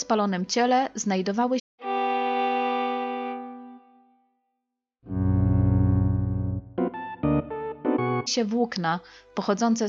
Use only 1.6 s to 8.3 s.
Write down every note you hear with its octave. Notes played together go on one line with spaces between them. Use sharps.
B3 G4
A#1 F#2
F#3 B3 C4 F4
A5
D2 D3 A#3 D4 D#5
A4
B3 C4 D4 D#4 F#4 A4
B2 F#4 G#4 C#6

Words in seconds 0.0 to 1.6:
spalonym ciele znajdowały